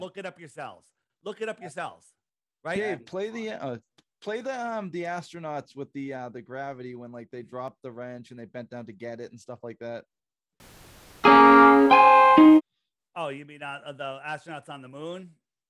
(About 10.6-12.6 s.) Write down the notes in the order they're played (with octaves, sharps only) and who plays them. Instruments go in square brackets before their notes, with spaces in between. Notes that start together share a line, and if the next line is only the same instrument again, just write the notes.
[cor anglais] A#3 [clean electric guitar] C#4 G#4
[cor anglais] C5 [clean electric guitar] G5 G#5
[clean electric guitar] D#4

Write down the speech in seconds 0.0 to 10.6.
Look it up yourselves. Look it up yourselves. Right? Dave, play the uh, play the um the astronauts with the uh the gravity when like they dropped the wrench and they bent down to get it and stuff like that.